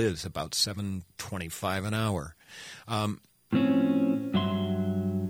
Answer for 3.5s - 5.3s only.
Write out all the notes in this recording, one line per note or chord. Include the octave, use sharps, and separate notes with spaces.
A2 F3 C4 C#4
G2 F#3 E5 C6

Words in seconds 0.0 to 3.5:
is about 725 an hour. Um,